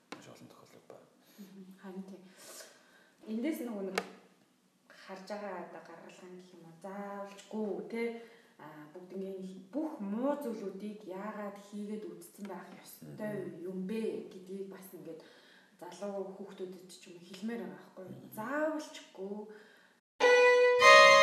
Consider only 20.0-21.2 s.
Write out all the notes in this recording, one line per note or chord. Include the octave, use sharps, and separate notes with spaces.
B4
C#5 D#5 C6